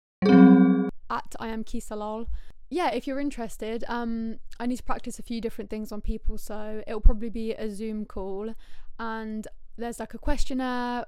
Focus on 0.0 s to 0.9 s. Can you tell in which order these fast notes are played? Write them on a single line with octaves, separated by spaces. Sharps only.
G3 G#4 C4 F#3